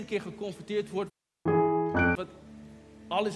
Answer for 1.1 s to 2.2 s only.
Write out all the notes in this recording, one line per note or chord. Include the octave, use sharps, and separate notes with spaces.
E3 G#4
F2 F#6 D7